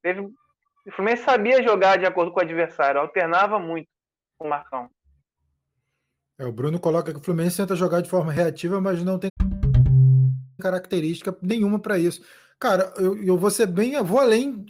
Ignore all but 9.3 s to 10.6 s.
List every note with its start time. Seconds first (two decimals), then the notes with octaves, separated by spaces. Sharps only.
9.40 G3
9.51 G3
9.63 C#3
9.74 B2
9.86 C3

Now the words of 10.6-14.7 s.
característica nenhuma para isso. Cara, eu, eu vou ser bem, eu vou além.